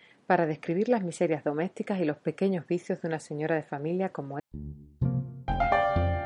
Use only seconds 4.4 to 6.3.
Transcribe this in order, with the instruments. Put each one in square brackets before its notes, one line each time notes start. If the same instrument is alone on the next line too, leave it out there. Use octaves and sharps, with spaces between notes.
[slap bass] D2
C3 F3 A#3
[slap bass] F1 [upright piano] G5
[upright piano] F5
D5 G5
[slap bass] F2 F3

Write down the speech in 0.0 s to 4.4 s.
para describir las miserias domésticas y los pequeños vicios de una señora de familia como